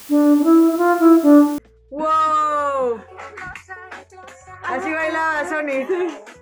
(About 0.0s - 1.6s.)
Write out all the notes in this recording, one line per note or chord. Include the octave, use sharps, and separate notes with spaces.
D4
D4
E4
E4
F4
E4
D4